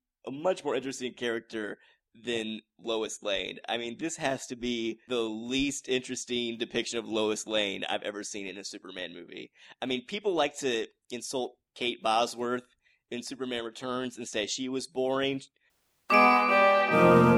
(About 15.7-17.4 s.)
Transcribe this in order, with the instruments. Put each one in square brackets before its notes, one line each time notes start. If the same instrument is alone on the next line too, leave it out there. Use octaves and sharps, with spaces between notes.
[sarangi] G#3 [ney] B3 [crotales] D6 D7
[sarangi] G4 [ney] D5
[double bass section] F1 F3 A#3 [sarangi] D#4 [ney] A#4